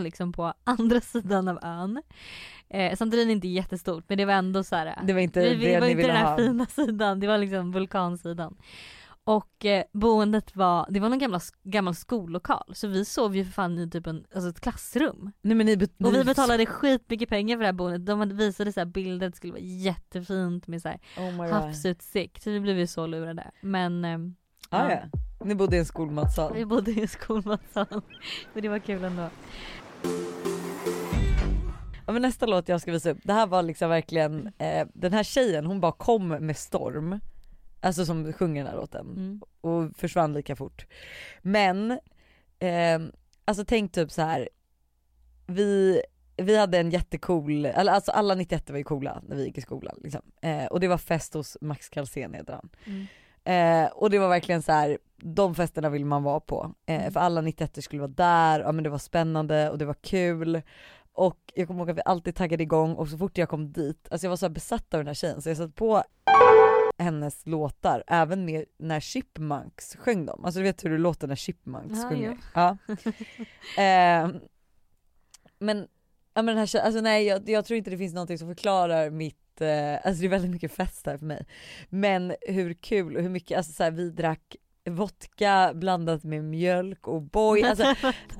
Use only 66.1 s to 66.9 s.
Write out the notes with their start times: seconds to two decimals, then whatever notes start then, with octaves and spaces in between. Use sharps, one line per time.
66.27 G5
66.34 C#6
66.41 B4
66.47 A4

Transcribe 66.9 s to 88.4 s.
hennes låtar även med när Chipmunks sjöng dem. Alltså du vet hur det låter när Chipmunks Ja, sjunger. Ja. eh, men, ja men den här tjejen, alltså nej jag, jag tror inte det finns någonting som förklarar mitt eh, alltså det är väldigt mycket fest här för mig. Men hur kul och hur mycket, alltså så här, vi drack vodka blandat med mjölk och boy, alltså